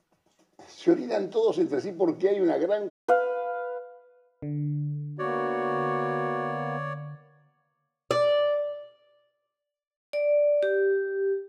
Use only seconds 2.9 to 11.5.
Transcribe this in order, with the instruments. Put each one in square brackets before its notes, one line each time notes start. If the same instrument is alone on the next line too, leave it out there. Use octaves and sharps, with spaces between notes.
[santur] B4 F5
[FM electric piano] D3
[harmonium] A#3 B3 [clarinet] F#4 [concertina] C#5 D5
[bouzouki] D5
[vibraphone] D5
G4